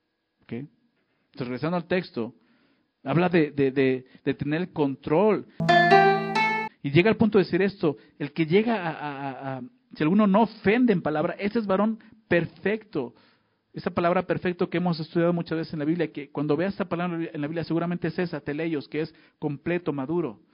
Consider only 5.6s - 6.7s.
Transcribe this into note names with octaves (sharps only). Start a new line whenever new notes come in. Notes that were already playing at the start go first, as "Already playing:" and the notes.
Already playing: E3 A3
F4
G4
A4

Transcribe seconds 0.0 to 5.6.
Entonces, regresando al texto, habla de, de, de, tener el control.